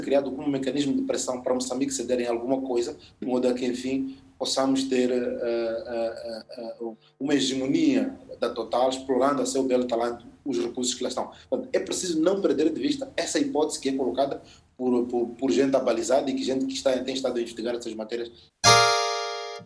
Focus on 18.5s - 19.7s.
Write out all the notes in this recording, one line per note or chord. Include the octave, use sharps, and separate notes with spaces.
G#4 A#4 D5 F5 G#5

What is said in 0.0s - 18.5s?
criado como um mecanismo de pressão para Moçambique ceder em alguma coisa, de modo a que, enfim, possamos ter uh, uh, uh, uma hegemonia da Total, explorando a seu belo talento os recursos que lá estão. Portanto, é preciso não perder de vista essa hipótese que é colocada por, por, por gente abalizada e que gente que está, tem estado a investigar essas matérias